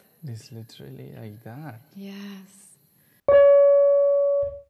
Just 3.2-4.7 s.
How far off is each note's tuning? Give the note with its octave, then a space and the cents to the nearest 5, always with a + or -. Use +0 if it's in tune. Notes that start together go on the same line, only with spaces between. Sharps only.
C#5 +35